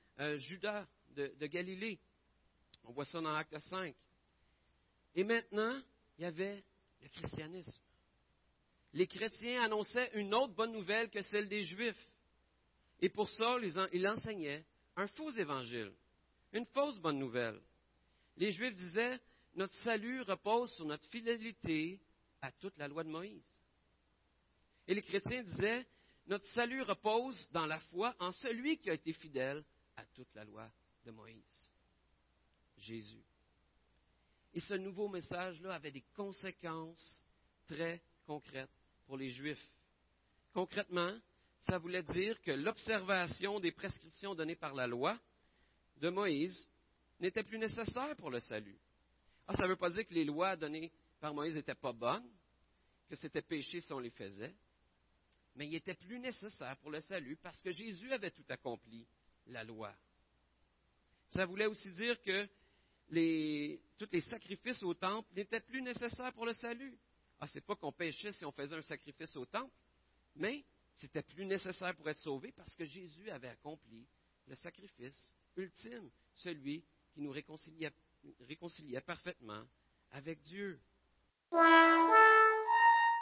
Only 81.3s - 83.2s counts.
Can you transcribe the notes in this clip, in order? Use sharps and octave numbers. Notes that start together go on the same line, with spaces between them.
E4
A4
A#5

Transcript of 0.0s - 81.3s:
euh, Judas de, Galilée. On voit ça dans Acte 5. Et maintenant, il y avait le christianisme. Les chrétiens annonçaient une autre bonne nouvelle que celle des Juifs. Et pour ça, il enseignait un faux évangile, une fausse bonne nouvelle les Juifs disaient, notre salut repose sur notre fidélité à toute la loi de Moïse. Et les chrétiens disaient, notre salut repose dans la foi en celui qui a été fidèle à toute la loi de Moïse, Jésus. Et ce nouveau message-là avait des conséquences très concrètes pour les Juifs. Concrètement, ça voulait dire que l'observation des prescriptions données par la loi de Moïse n'était plus nécessaire pour le salut. Ah, ça ne veut pas dire que les lois données par Moïse n'étaient pas bonnes, que c'était péché si on les faisait, mais il était plus nécessaire pour le salut parce que Jésus avait tout accompli, la loi. Ça voulait aussi dire que les, tous les sacrifices au temple n'étaient plus nécessaires pour le salut. Ah, c'est pas qu'on péchait si on faisait un sacrifice au temple, mais c'était plus nécessaire pour être sauvé parce que Jésus avait accompli le sacrifice ultime, celui qui nous réconciliait, parfaitement avec Dieu.